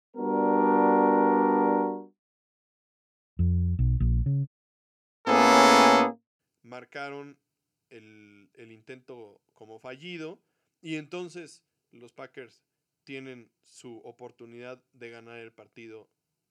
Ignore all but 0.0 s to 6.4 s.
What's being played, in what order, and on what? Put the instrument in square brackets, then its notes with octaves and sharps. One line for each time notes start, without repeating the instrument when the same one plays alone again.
[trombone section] G3 B3 D4 F#4 A#4
[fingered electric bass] F2
B1
A#1
C#3
[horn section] A2 A#3 B3 C#4 G#4 A4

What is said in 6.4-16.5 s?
marcaron el, intento como fallido y entonces los Packers tienen su oportunidad de ganar el partido